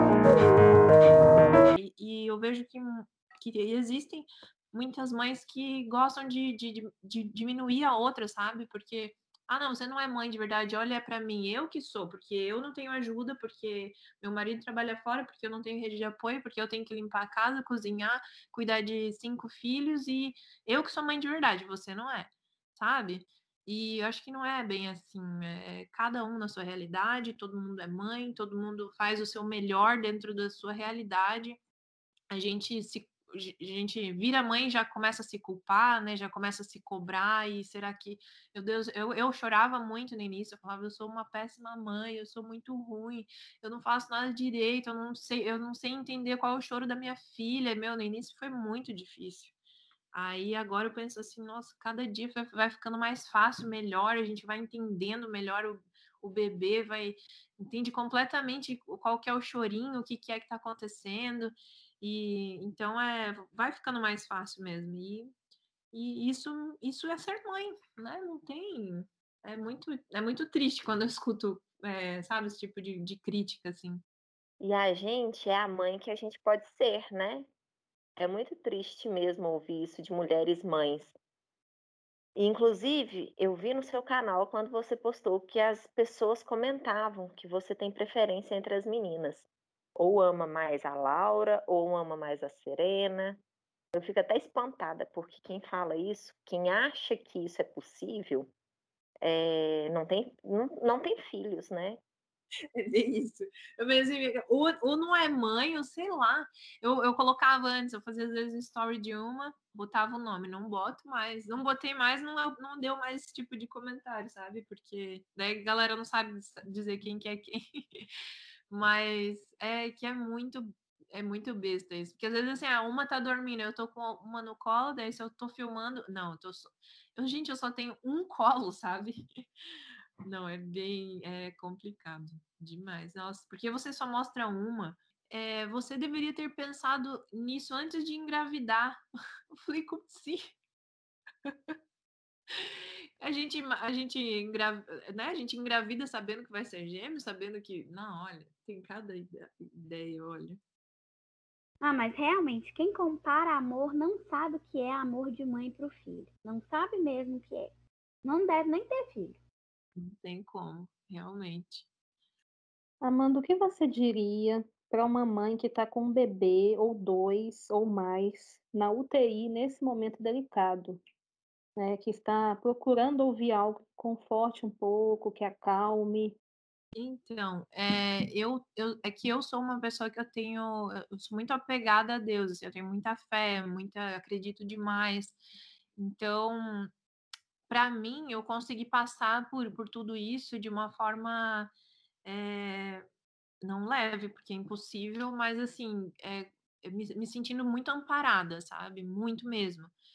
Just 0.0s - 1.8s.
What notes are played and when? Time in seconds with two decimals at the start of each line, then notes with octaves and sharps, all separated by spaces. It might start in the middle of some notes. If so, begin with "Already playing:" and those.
Already playing: A#1 A#2 D#4
0.09 G#3
0.24 D#3 C#5
0.33 B4
0.40 G#2 G#4
0.49 G4
0.57 G#2 G#4
0.73 G#2
0.88 D#3 D#5
1.06 E1
1.21 E1
1.38 D#3
1.53 E4 C#5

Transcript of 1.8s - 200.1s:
E, e eu vejo que que existem muitas mães que gostam de, de, de, diminuir a outra, sabe? Porque, ah, não, você não é mãe de verdade, olha para mim, eu que sou, porque eu não tenho ajuda, porque meu marido trabalha fora, porque eu não tenho rede de apoio, porque eu tenho que limpar a casa, cozinhar, cuidar de cinco filhos, e eu que sou mãe de verdade, você não é, sabe? E eu acho que não é bem assim, é cada um na sua realidade, todo mundo é mãe, todo mundo faz o seu melhor dentro da sua realidade. A gente se a gente vira mãe já começa a se culpar, né? Já começa a se cobrar e será que, meu Deus, eu, eu chorava muito no início, eu falava, eu sou uma péssima mãe, eu sou muito ruim, eu não faço nada direito, eu não sei, eu não sei entender qual é o choro da minha filha. Meu, no início foi muito difícil. Aí agora eu penso assim, nossa, cada dia vai ficando mais fácil, melhor, a gente vai entendendo melhor o, o bebê, vai entende completamente qual que é o chorinho, o que, que é que está acontecendo. E então é, vai ficando mais fácil mesmo. E, e isso, isso é ser mãe, né? Não tem. É muito, é muito triste quando eu escuto, é, sabe, esse tipo de, de crítica, assim. E a gente é a mãe que a gente pode ser, né? É muito triste mesmo ouvir isso de mulheres mães. Inclusive, eu vi no seu canal quando você postou que as pessoas comentavam que você tem preferência entre as meninas ou ama mais a Laura, ou ama mais a Serena. Eu fico até espantada, porque quem fala isso, quem acha que isso é possível, é, não, tem, não, não tem filhos, né? É isso. Eu mesmo, ou, ou não é mãe, ou sei lá. Eu, eu colocava antes, eu fazia às vezes story de uma, botava o nome, não boto mais. Não botei mais, não, não deu mais esse tipo de comentário, sabe? Porque daí a galera não sabe dizer quem que é quem. Mas é que é muito é muito besta isso. Porque às vezes assim, a uma tá dormindo, eu tô com uma no colo, daí se eu tô filmando, não, eu tô eu, gente, eu só tenho um colo, sabe? Não, é bem é complicado demais. Nossa, porque você só mostra uma. É, você deveria ter pensado nisso antes de engravidar. Eu falei, como assim? A gente, a gente, engravida, né? a gente engravida sabendo que vai ser gêmeo, sabendo que. Não, olha, tem cada ideia, olha. Ah, mas realmente, quem compara amor não sabe o que é amor de mãe para o filho. Não sabe mesmo o que é. Não deve nem ter filho. Não tem como, realmente. Amanda, o que você diria para uma mãe que está com um bebê ou dois ou mais na UTI nesse momento delicado? né, que está procurando ouvir algo que conforte um pouco, que acalme. Então, é, eu, eu, é que eu sou uma pessoa que eu tenho, eu sou muito apegada a Deus, assim, eu tenho muita fé, muita, acredito demais. Então, para mim, eu consegui passar por, por tudo isso de uma forma é, não leve, porque é impossível, mas assim, é, me, me sentindo muito amparada, sabe? Muito mesmo